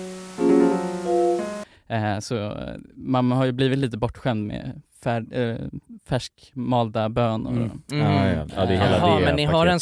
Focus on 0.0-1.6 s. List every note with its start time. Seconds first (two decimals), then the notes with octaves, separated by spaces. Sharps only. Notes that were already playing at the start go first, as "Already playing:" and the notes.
Already playing: F#3
0.38 F3 A#3 C#4 F4 G#4
0.49 F#3
0.60 F3
0.71 F#3
1.05 F4 B4 F5
1.39 G#3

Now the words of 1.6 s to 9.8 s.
Eh, så eh, man har ju blivit lite bortskämd med fär, eh, färskmalda bönor. Mm. Mm. Ja, ja. ja, det är hela Jaha, det men ni har en paketet.